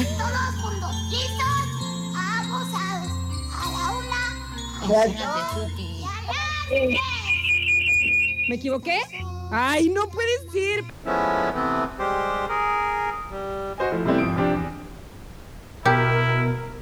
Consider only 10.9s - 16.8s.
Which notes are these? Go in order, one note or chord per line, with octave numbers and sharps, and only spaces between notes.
F3 G#3 A3 B3 C#4 E4
C3 E3 A3 B3 C4
G3 G#3 G4 C5
G#4 A#4
G3
F#4 C5 D#5 G#5
F3 A3 E4
C3 G3 A3 B3 C4 E4
G#1 F3 D#6 D7
C3 F3 C4 D4 G4
E2
B2 E4 G4 A#4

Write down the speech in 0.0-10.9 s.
Todos juntos. ¿Listos? Abusados. A la una. A la y a. ¿Me equivoqué? Ay, no puede ser.